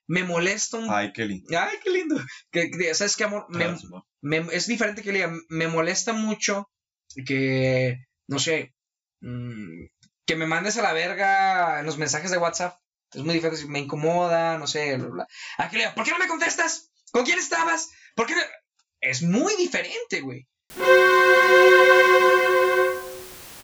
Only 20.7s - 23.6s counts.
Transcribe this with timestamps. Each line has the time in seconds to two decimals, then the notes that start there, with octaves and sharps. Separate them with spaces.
20.80 F#4 C5